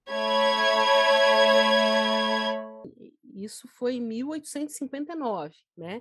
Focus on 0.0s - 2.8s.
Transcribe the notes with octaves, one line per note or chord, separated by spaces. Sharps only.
A3 C#5 B5 G#6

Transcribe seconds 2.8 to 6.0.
isso foi em 1859, né?